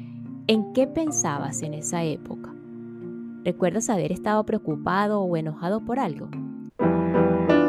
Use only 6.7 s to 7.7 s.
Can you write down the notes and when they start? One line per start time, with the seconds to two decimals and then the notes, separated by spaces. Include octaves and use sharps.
6.79 F2 E3 G3 B3
7.14 F2 E3 G3 B3
7.48 E3 B3 D4 F4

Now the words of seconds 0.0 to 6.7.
¿En qué pensabas en esa época? ¿Recuerdas haber estado preocupado o enojado por algo?